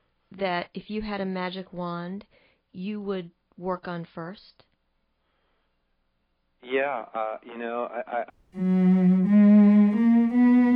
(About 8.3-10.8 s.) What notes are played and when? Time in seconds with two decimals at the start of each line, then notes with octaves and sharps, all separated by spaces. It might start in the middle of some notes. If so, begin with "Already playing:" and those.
8.55 F#3
9.26 G#3
9.98 A#3
10.33 B3